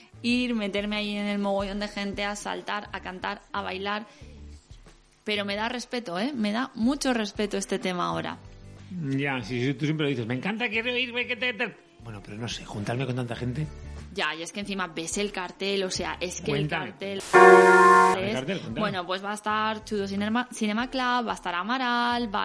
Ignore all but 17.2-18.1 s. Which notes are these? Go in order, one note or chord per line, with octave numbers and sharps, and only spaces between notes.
F#3 F4 A#4 C5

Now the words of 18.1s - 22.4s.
el es... cartel, bueno, pues va a estar Chudo Cinema, Cinema Club, va a estar Amaral, va